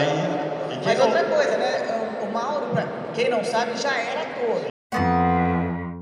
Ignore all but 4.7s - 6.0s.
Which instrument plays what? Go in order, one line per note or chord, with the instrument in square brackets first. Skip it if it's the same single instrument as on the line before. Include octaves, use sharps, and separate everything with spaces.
[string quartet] F2 [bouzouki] E3 B3 F#5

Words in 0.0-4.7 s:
E Mas não- outra coisa, né? O o Mauro, pra quem não sabe, já era ator.